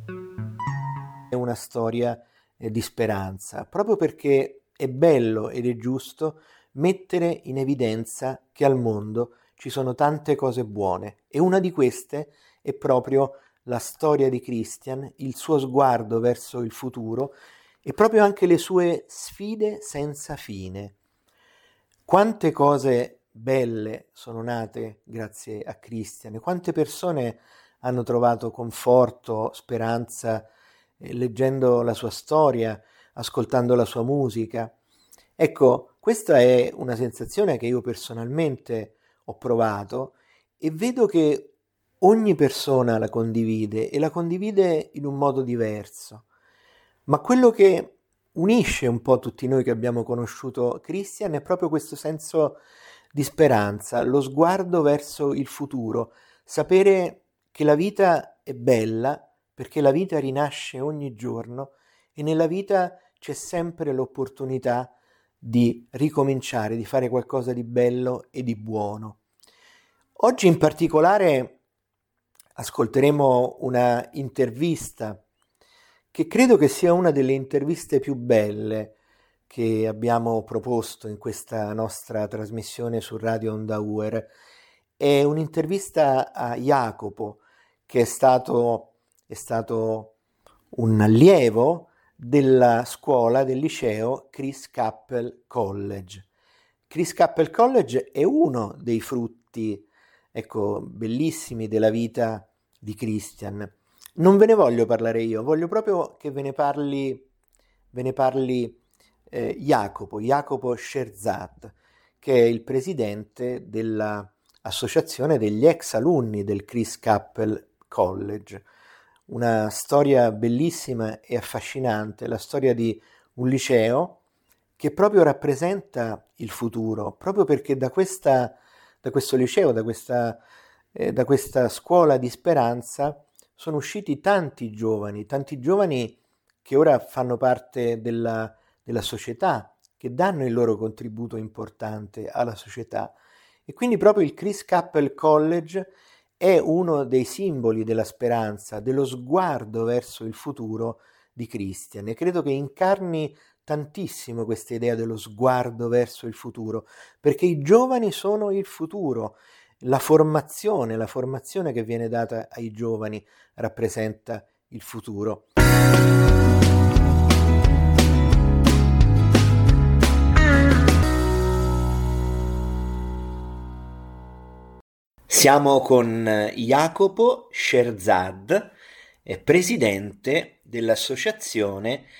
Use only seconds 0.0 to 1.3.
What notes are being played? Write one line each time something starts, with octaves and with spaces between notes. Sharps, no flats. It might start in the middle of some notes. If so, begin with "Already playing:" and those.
Already playing: A2
F#3
A2
B5
C#3 A#5
C#3